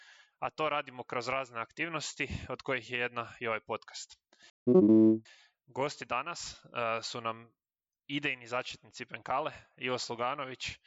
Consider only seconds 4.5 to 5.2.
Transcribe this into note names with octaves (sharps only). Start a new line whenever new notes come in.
B2
F#3
G#2
A2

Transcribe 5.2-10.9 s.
Gosti danas uh, su nam idejni začetnici Penkale, Ivo Sluganović,